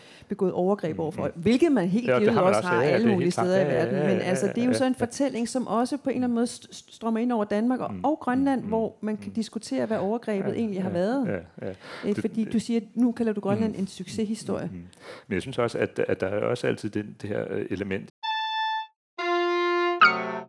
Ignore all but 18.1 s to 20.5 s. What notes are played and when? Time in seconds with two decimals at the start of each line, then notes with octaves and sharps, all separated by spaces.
18.24 A5
19.19 F4
20.01 C3 F#3 A3 D#6 F6 C#7